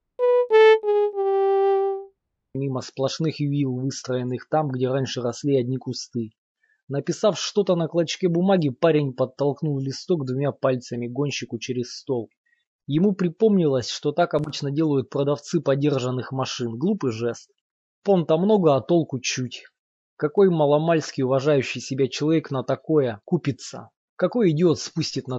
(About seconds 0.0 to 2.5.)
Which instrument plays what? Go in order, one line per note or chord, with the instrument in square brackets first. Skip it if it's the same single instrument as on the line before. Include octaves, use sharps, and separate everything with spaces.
[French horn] B4
A4
G#4
G4